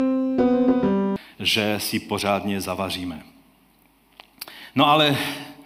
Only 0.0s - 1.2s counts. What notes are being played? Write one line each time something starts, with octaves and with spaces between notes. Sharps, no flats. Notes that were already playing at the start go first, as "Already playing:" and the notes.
Already playing: C4
B3
C4
B3
G3